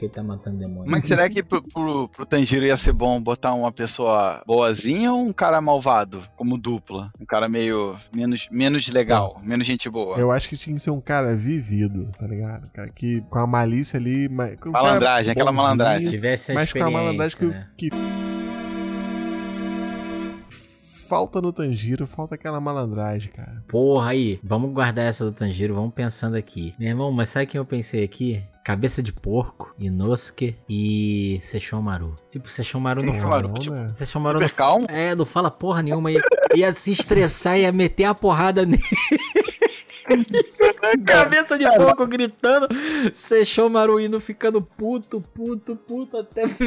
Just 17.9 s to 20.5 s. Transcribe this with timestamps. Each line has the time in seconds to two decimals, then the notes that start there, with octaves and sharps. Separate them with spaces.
17.91 G3 A#3 E4